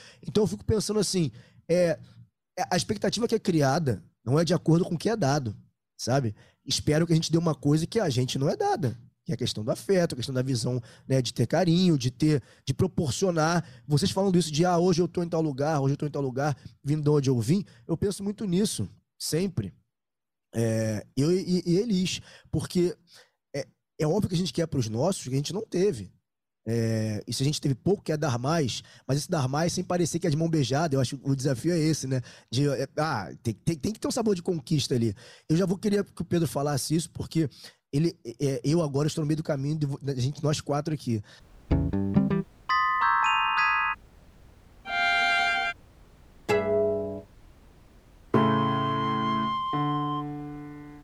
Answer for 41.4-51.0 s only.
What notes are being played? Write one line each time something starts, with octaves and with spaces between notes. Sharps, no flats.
A#1 E2 C#3
G2
D3 G3 A#3 C4
E3 G3
C6 D#6 A6 B6
A#5 C#6 E6 G6 G#6
A5 D#7 F7
D#6 F#6 G#6 B6 D#7
F5 G5
G2 G#4 E5
A2 C#3 A3 C6
D3